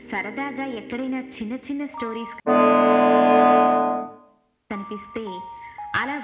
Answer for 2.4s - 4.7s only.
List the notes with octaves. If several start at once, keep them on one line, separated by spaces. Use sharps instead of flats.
A2 D3 G#3 B3